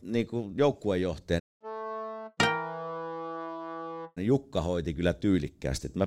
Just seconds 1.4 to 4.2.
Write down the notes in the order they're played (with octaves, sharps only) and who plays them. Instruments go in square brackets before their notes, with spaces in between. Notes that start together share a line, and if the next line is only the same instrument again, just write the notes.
[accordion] A3
[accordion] E3 [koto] A#4 G5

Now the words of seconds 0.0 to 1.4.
niinku, joukkuejohtaja,